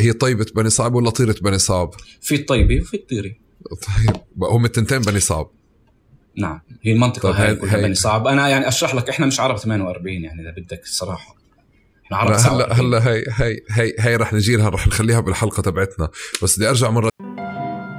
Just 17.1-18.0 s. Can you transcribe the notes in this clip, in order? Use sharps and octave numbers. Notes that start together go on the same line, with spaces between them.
G3 B3
D2 F5
C3 G3 B3 D#4
D2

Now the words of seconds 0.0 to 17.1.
هي طيبة بني صعب ولا طيرة بني صعب؟ في الطيبة وفي الطيرة. طيب هم التنتين بني صعب. نعم. هي المنطقة طب هاي هاي- بني صعب. أنا يعني أشرح لك إحنا مش عرب 48 يعني إذا بدك لا، هلا 49 هلا هي هي هي هي رح نجي لها رح نخليها بالحلقة تبعتنا. بس بدي أرجع مرة